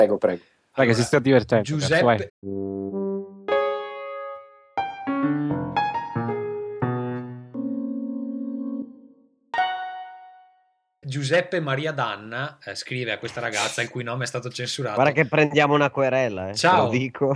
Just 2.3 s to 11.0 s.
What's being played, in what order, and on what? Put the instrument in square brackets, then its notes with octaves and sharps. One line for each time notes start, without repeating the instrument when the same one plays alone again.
[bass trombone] G2
G3
[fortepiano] G#4 C#5
[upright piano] G5
C#4
D3
F1
G#5
A#5
A#2
G#4
B2
[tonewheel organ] A#3 C4 C#4
[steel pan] F#5 A#5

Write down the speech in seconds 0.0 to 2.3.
Prego, prego. Dai, che Allora, si sta divertendo. Giuseppe.